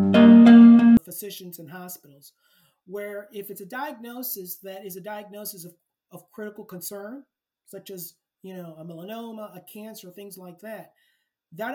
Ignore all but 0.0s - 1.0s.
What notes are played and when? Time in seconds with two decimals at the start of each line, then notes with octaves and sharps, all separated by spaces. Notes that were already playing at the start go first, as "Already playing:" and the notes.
Already playing: G2
0.14 A#3 D#5
0.46 A#3 F5
0.79 A#3